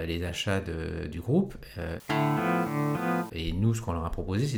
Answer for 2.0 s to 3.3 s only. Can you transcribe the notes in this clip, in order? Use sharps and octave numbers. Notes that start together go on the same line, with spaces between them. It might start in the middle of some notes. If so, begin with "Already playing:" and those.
A2 D3 A3
F3 B3
D3
F3 B3